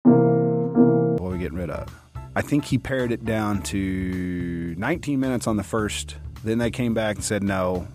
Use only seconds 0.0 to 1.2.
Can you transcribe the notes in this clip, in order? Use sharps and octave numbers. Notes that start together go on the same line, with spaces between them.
C3 E3 A#3
C3 E3 A#3